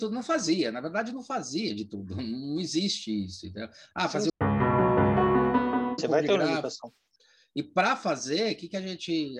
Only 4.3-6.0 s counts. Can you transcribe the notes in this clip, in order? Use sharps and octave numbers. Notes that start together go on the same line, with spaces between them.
C#2
B2
F#3
C#2
F#4
B3
B3
B3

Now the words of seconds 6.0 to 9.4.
o vai E para fazer, o que, que a gente.